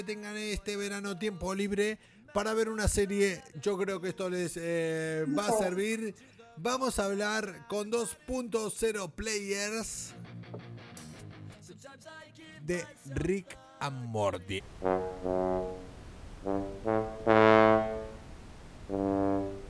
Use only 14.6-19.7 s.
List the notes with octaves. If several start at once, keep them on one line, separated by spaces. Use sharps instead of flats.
F#2
F#2
G2
A2
A2
G2